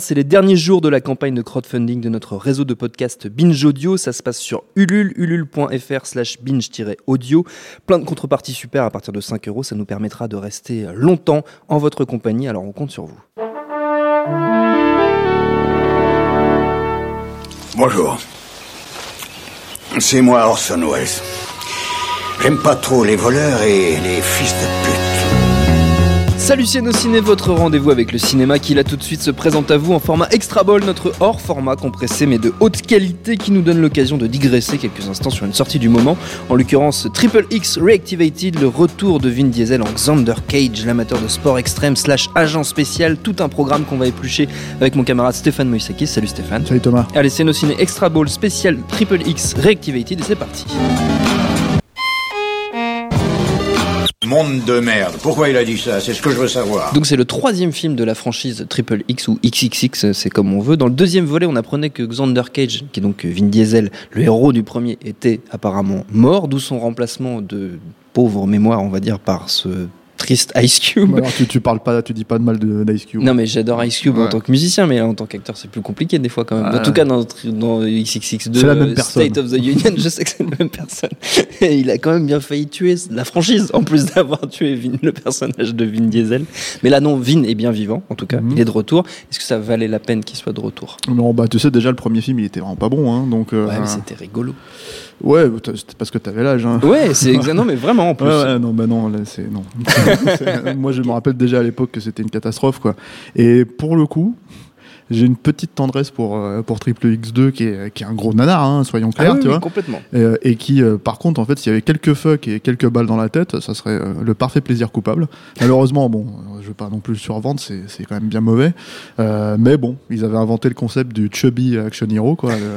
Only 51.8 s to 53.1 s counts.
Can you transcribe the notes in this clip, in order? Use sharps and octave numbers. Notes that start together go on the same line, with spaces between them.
C6
G#4
A#3